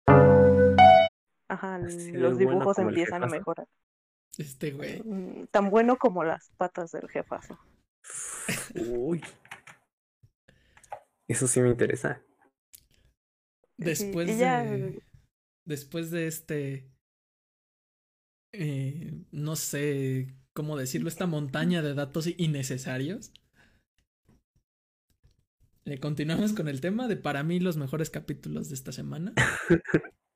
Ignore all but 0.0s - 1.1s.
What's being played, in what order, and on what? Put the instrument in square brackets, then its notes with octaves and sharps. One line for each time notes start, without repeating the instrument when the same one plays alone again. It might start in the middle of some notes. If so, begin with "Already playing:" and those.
[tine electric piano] F#2 G3 C4 [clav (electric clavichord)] C#3 D4 [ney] B4
[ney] E5 [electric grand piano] F#5